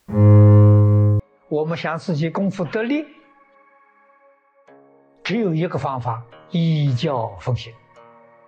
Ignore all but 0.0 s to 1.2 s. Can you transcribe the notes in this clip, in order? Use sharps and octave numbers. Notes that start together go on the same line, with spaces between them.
G#2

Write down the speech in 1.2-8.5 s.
我们想自己功夫得力，只有一个方法：依教奉行。